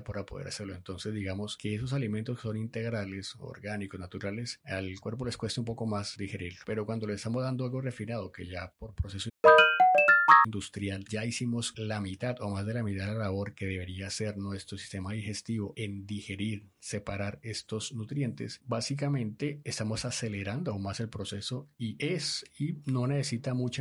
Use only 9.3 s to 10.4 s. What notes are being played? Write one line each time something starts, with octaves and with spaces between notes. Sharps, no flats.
A#4 D#5 B5 D#6 G6
F6 G6 D#7 F#7
F#5
D5 E7
F6 A6
A#5 C#6 D#6 E6 G#6 A#6